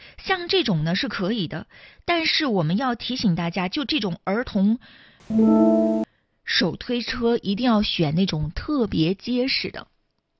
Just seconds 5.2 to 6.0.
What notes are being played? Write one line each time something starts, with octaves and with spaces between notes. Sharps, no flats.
A3
A4
D#4
E4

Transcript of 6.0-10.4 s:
手推车一定要选那种特别结实的，